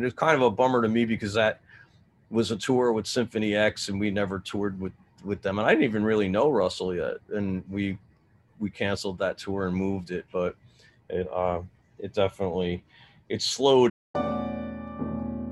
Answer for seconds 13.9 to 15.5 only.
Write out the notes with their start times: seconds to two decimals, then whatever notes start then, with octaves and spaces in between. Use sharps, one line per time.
14.14 E2 B2 A3 C#4 D5 F#5
14.99 E2 B2 A3 C#4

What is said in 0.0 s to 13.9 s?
it's kind of a bummer to me because that was a tour with Symphony X and we never toured with, with them. And I didn't even really know Russell yet. And we we canceled that tour and moved it, but it uh, it definitely it slowed.